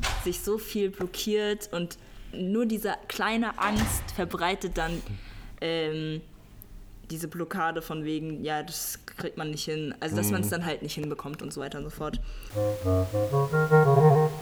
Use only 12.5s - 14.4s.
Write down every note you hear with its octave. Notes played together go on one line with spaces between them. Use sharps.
G#2
F#2
G#2
C#3
D#3
D#3
C#3
C#3
D#3
C#3
D#3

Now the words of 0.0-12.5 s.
sich so viel blockiert und nur diese kleine Angst verbreitet dann ähm, diese Blockade von wegen, ja, das kriegt man nicht hin, also dass man es dann halt nicht hinbekommt und so weiter und so fort.